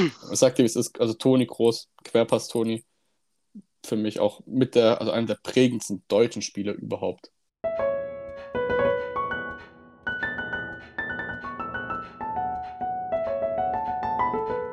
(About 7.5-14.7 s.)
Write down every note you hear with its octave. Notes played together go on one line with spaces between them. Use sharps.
E5
C#5
B4
B4
C#5
B4
C#6
F#6
F#6
A6
F#6
F#6
A6
F#6
A6
F#6
C#6
E6
F#6
E6
A5
F#5
F#5
E5
C#5
E5
F#5
A5
F#5
A5
B5
A4
B4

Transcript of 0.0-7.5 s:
Ich sag dir, wie es ist, also Toni Groß, Querpass Toni, für mich auch mit der, also einer der prägendsten deutschen Spieler überhaupt.